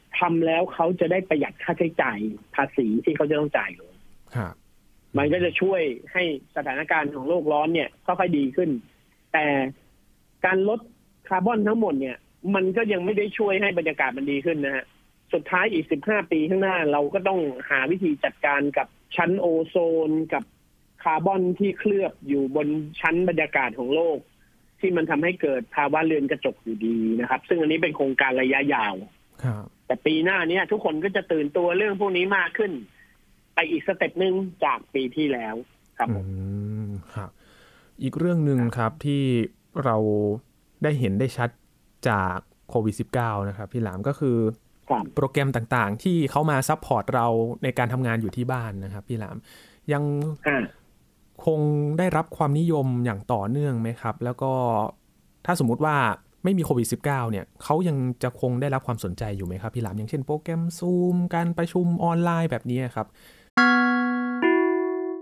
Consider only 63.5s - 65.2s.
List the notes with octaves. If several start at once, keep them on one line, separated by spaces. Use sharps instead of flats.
B3 C#6 F6 G#6 B6
E4 F#4